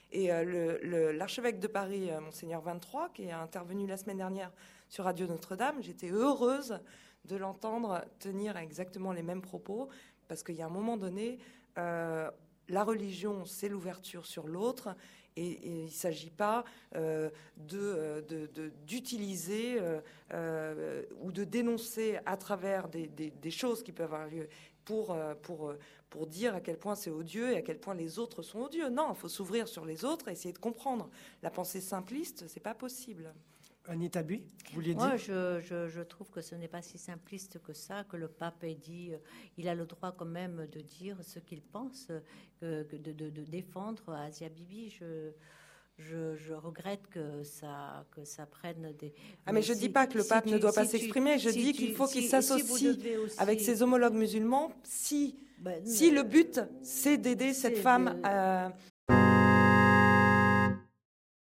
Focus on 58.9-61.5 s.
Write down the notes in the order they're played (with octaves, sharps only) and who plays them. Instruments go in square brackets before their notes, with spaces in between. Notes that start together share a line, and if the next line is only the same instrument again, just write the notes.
[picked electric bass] G2 B2 [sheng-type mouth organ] G#4 C5 A#5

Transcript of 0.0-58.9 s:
Et euh, l'archevêque de Paris, monseigneur 23, qui est intervenu la semaine dernière sur Radio Notre-Dame, j'étais heureuse de l'entendre tenir exactement les mêmes propos parce qu'il y a un moment donné, la religion, c'est l'ouverture sur l'autre, et, il ne s'agit pas euh, euh, d'utiliser euh, ou de dénoncer à travers des, choses qui peuvent avoir lieu pour, pour, pour dire à quel point c'est odieux et à quel point les autres sont odieux. Non, il faut s'ouvrir sur les autres et essayer de comprendre. La pensée simpliste, c'est pas possible. Anita Bui, vous vouliez dire Moi, je, je, je, trouve que ce n'est pas si simpliste que ça, que le pape ait dit, euh, il a le droit quand même de dire ce qu'il pense, que, de, de, de, défendre Asia Bibi. Je, je, je, regrette que ça, que ça prenne des. Ah, mais, je ne dis pas que le pape ne doit pas s'exprimer. Je dis qu'il faut qu'il s'associe avec ses homologues musulmans si, ben, si le but c'est d'aider cette femme à,